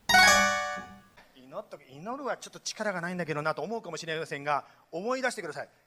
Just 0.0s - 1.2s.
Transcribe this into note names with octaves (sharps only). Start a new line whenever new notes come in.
D5 F#5 G#5 A#5 C#6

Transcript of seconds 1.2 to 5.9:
祈っとく、祈るはちょっと力がないんだけどなと思うかもしれませんが、思い出してください。